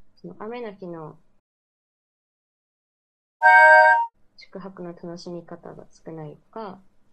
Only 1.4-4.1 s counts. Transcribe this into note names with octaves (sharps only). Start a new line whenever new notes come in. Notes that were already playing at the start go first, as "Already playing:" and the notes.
D#5 F#5 A#5 G6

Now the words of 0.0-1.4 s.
その雨の日の